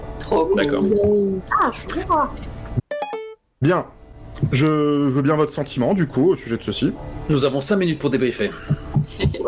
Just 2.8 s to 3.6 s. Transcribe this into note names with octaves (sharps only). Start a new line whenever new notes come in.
D5
G#5
A4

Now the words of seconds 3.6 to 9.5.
Bien. Je veux bien votre sentiment, du coup, au sujet de ceci. Nous avons 5 minutes pour débriefer.